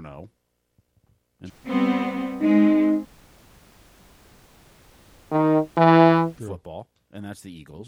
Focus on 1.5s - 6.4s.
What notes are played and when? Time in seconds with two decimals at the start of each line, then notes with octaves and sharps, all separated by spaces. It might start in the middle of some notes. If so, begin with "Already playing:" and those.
1.66 G3 B3 C4
2.41 G#3 C4 D#4
5.32 D#3
5.76 E3